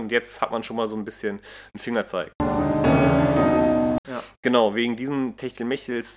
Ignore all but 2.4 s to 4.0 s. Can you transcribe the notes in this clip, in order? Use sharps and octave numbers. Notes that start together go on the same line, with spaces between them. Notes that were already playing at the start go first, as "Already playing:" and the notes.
Already playing: E1 D#2 D3 D4
D#4
D#2 C#3 E3 C#4
D4
D4
B1 B2 F#3 D#4